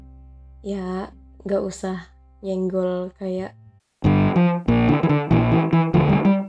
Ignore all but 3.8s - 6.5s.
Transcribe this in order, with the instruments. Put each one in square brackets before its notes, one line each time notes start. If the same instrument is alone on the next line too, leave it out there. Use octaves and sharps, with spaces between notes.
[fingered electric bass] G1 G2 D3
F3
A#1 A#2
D3
E3
D3
A#1 A#2 E3
E3
E3
E1 D2 D3 F3
G3
G3